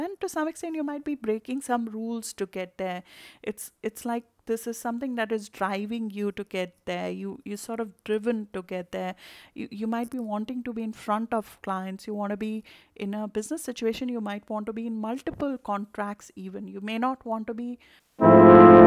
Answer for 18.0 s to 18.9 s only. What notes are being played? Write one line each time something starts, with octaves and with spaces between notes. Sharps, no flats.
G#2 F3 A3 C4 E4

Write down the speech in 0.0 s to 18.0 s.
And to some extent you might be breaking some rules to get there. It's it's like this is something that is driving you to get there. You you sort of driven to get there. You, you might be wanting to be in front of clients. You want to be in a business situation. You might want to be in multiple contracts even. You may not want to be